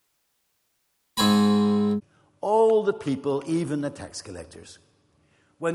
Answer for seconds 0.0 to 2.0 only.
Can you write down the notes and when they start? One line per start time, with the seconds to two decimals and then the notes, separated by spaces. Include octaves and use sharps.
1.17 G#2 C4 G#5 B5